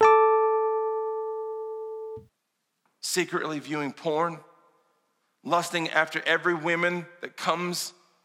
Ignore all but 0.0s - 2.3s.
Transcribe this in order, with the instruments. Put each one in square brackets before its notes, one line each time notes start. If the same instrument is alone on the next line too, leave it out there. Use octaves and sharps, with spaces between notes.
[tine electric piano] A4 A5 D6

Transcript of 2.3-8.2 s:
secretly viewing porn, lusting after every woman that comes,